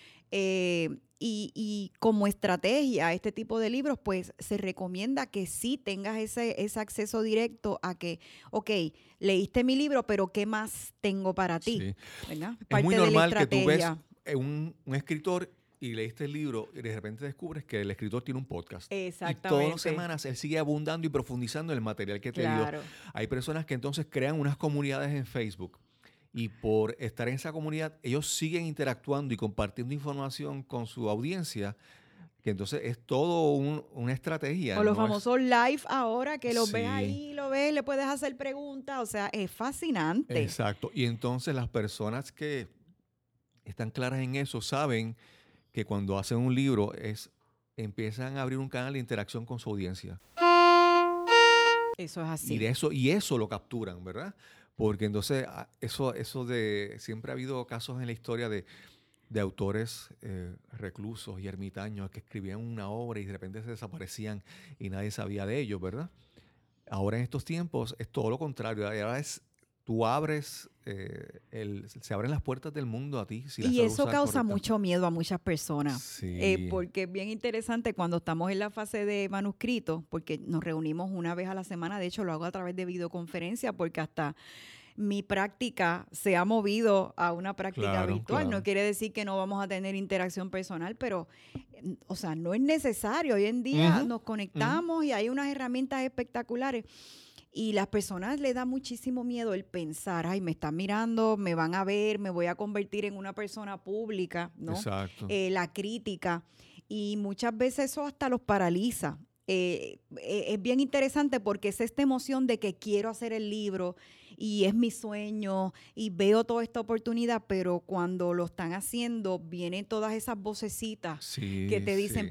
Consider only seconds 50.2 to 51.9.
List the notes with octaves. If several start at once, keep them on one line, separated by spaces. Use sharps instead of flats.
F4
A#4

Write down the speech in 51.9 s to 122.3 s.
Eso es así. Y de eso, y eso lo capturan, ¿verdad? Porque entonces ah, eso, eso de. Siempre ha habido casos en la historia de, de autores eh, reclusos y ermitaños que escribían una obra y de repente se desaparecían y nadie sabía de ellos, ¿verdad? Ahora en estos tiempos es todo lo contrario. Ahora es. Tú abres, eh, el- se abren las puertas del mundo a ti. si y eso causa mucho miedo a muchas personas. Sí. Eh, porque es bien interesante cuando estamos en la fase de manuscrito, porque nos reunimos una vez a la semana, de hecho lo hago a través de videoconferencia, porque hasta mi práctica se ha movido a una práctica Claro, virtual. claro. No quiere decir que no vamos a tener interacción personal, pero, eh, o sea, no es necesario. Hoy en día nos conectamos y hay unas herramientas espectaculares. Y las personas les da muchísimo miedo el pensar, ay, me están mirando, me van a ver, me voy a convertir en una persona pública, ¿no? Exacto. eh, la crítica y muchas veces eso hasta los paraliza. Eh, eh, es bien interesante porque es esta emoción de que quiero hacer el libro y es mi sueño y veo toda esta oportunidad, pero cuando lo están haciendo vienen todas esas vocecitas sí, que te dicen, sí.